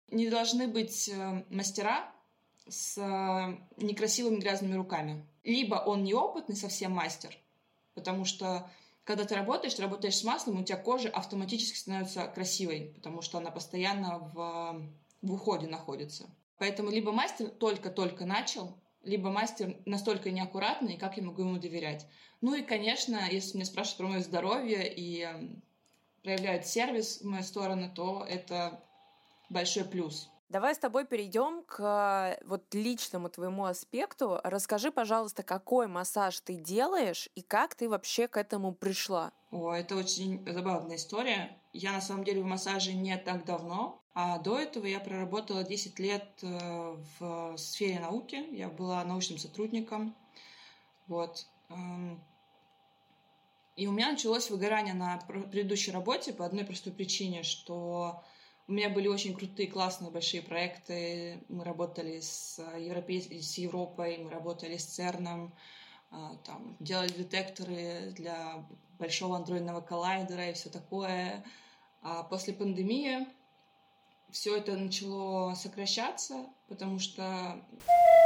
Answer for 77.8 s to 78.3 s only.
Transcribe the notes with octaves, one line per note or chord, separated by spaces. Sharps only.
F5
E5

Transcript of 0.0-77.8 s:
Не должны быть э, мастера с э, некрасивыми грязными руками. Либо он неопытный совсем мастер, потому что когда ты работаешь, ты работаешь с маслом, у тебя кожа автоматически становится красивой, потому что она постоянно в, в уходе находится. Поэтому либо мастер только-только начал, либо мастер настолько неаккуратный, как я могу ему доверять. Ну и, конечно, если меня спрашивают про мое здоровье и проявляют сервис в мою сторону, то это большой плюс. Давай с тобой перейдем к вот личному твоему аспекту. Расскажи, пожалуйста, какой массаж ты делаешь и как ты вообще к этому пришла? О, это очень забавная история. Я на самом деле в массаже не так давно, а до этого я проработала 10 лет э, в сфере науки. Я была научным сотрудником. Вот. Эм, и у меня началось выгорание на предыдущей работе по одной простой причине, что у меня были очень крутые, классные, большие проекты. Мы работали с, Европей... с Европой, мы работали с ЦЕРНом, а, там, делали детекторы для большого андроидного коллайдера и все такое. А после пандемии все это начало сокращаться, потому что